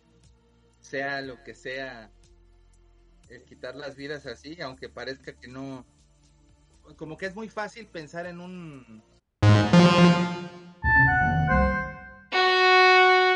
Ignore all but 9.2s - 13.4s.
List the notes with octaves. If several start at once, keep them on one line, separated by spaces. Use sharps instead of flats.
G#2
F3
D2 A#2 A5
C3 C#4
F#1 F#5
F1 D#3 A#3
F#1 C2 G3 C5
F#4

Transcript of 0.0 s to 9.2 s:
sea lo que sea, el quitar las vidas así, aunque parezca que no, como que es muy fácil pensar en un